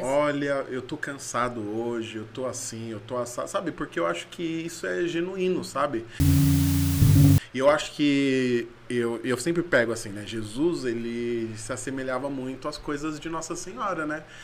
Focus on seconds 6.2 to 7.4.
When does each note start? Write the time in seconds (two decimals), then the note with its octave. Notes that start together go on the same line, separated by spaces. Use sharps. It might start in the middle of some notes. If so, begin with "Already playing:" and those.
Already playing: F2 D3 C#4
7.01 G2 D3
7.15 C#4